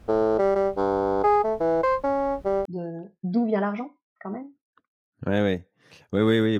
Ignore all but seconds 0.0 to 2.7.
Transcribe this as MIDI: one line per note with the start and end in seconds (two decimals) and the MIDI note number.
0.08 0.38 45
0.39 0.51 55
0.56 0.69 55
0.77 1.23 43
1.24 1.41 68
1.44 1.54 57
1.60 1.80 52
1.83 1.95 72
2.04 2.35 61
2.45 2.62 55